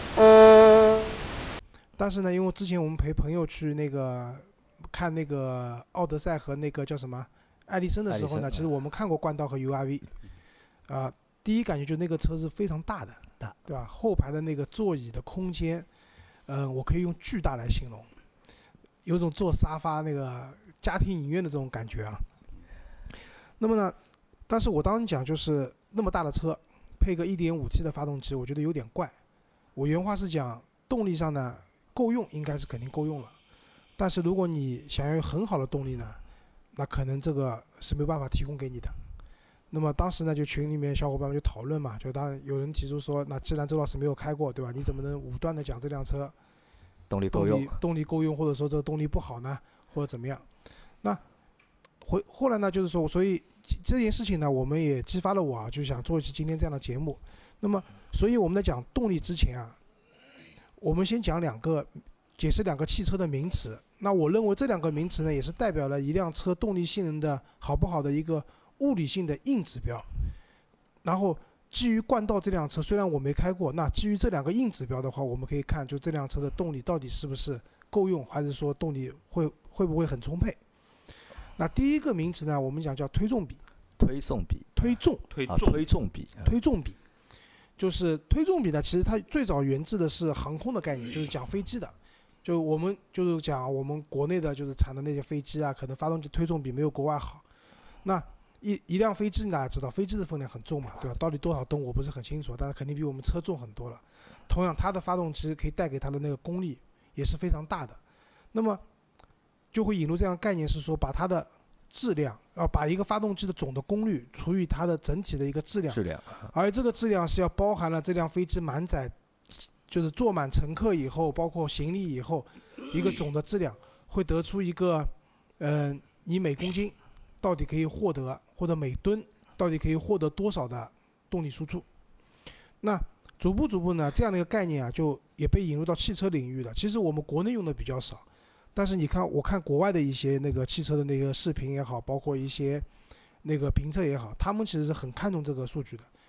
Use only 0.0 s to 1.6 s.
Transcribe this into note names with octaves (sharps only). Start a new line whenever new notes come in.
A3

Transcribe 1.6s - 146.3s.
但是呢，因为之前我们陪朋友去那个看那个奥德赛和那个叫什么 爱丽绅的时候呢，其实我们看过冠道和 URV，啊，第一感觉就那个车是非常大的，大，对吧？后排的那个座椅的空间。嗯，我可以用巨大来形容，有种坐沙发那个家庭影院的这种感觉啊。那么呢，但是我当时讲就是那么大的车，配个 1.5T 的发动机，我觉得有点怪。我原话是讲动力上呢够用，应该是肯定够用了。但是如果你想要有很好的动力呢，那可能这个是没有办法提供给你的。那么当时呢，就群里面小伙伴们就讨论嘛，就当然有人提出说，那既然周老师没有开过，对吧？你怎么能武断的讲这辆车动力够用？动力够用，或者说这个动力不好呢，或者怎么样？那回后来呢，就是说，所以这件事情呢，我们也激发了我啊，就想做一期今天这样的节目。那么，所以我们在讲动力之前啊，我们先讲两个，解释两个汽车的名词。那我认为这两个名词呢，也是代表了一辆车动力性能的好不好的一个。物理性的硬指标，然后基于冠道这辆车，虽然我没开过，那基于这两个硬指标的话，我们可以看就这辆车的动力到底是不是够用，还是说动力会会不会很充沛。那第一个名词呢，我们讲叫推重比，推送比。推重。啊，推重。推重比，啊。推重比，就是推重比呢，其实它最早源自的是航空的概念，就是讲飞机的。就我们就是讲我们国内的，就是产的那些飞机啊，可能发动机推重比没有国外好。那一一辆飞机，大家知道，飞机的分量很重嘛，对吧？到底多少吨我不是很清楚，但是肯定比我们车重很多了。同样，它的发动机可以带给它的那个功率也是非常大的。那么就会引入这样的概念，是说把它的质量，要把一个发动机的总的功率除以它的整体的一个质量，质量而这个质量是要包含了这辆飞机满载，就是坐满乘客以后，包括行李以后，一个总的质量，会得出一个，嗯、以每公斤到底可以获得，或者每吨到底可以获得多少的动力输出。那逐步逐步呢，这样的一个概念啊，就也被引入到汽车领域了。其实我们国内用的比较少，但是你看，我看国外的一些那个汽车的那个视频也好，包括一些那个评测也好，他们其实是很看重这个数据的。